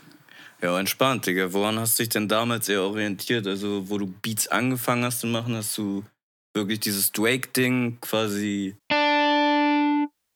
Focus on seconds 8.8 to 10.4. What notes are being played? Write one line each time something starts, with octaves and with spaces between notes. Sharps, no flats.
D4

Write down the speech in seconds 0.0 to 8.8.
Ja, entspannt, Digga. Woran hast du dich denn damals eher orientiert? Also, wo du Beats angefangen hast zu machen, hast du wirklich dieses Drake-Ding quasi,